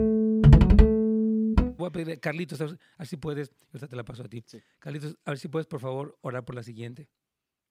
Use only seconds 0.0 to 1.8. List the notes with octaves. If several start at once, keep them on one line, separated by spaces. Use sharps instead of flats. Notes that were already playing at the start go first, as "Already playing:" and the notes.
Already playing: A3
D3
E3
F#3
G#3
A3
B3